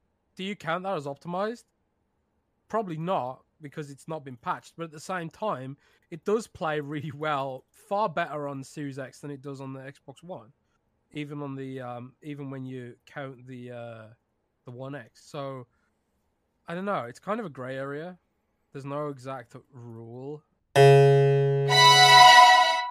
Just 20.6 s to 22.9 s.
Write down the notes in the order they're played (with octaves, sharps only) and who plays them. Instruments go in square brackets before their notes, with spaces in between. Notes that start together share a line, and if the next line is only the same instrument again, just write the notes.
[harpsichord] C#3
[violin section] E5 F#5 B5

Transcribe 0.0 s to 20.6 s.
do you count that as optimized? Probably not because it's not been patched, but at the same time, it does play really well, far better on Series X than it does on the Xbox One, even on the um, even when you count the uh, the One X. So I don't know. It's kind of a gray area. There's no exact rule